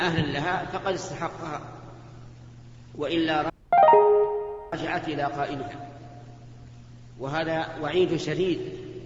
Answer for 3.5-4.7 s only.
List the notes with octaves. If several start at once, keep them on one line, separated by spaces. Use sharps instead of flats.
F5
G5
D#5
A#5
G#4